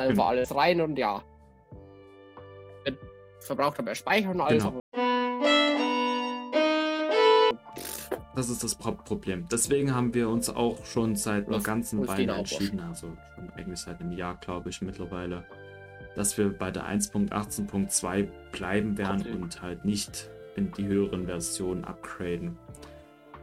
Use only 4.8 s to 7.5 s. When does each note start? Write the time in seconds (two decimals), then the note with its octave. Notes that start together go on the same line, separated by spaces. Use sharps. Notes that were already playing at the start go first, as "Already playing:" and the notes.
4.94 B3
5.41 D4 E5
5.76 B3 A#5
6.53 D#4
7.11 A4 B4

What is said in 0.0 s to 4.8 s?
einfach Genau. alles rein und ja. Äh, Verbraucht aber Speicher und alles, Genau.